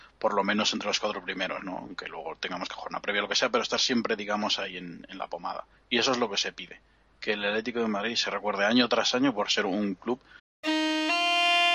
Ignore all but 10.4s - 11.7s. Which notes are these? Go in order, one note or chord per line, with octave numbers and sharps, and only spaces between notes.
D#4
F4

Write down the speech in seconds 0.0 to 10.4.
por lo menos entre los cuatro primeros, ¿no? Aunque luego tengamos que jugar una previa o lo que sea, pero estar siempre, digamos, ahí en, en la pomada. Y eso es lo que se pide. Que el Atlético de Madrid se recuerde año tras año por ser un club